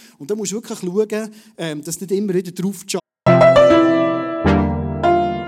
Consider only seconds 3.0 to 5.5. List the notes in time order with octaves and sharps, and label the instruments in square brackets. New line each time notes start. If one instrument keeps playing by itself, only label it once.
[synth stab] C3 F3 C4 [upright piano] E5
[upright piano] E5
D5
E4
[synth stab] E2 D3 G3 A#3
[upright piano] F4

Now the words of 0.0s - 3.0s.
Und da musst du wirklich schauen, ähm, dass du nicht immer wieder drauf